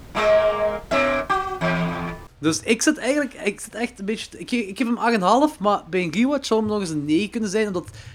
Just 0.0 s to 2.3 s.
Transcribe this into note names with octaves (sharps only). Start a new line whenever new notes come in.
A#2 G#3 A#3
A#2 B3 E5
F#4
E2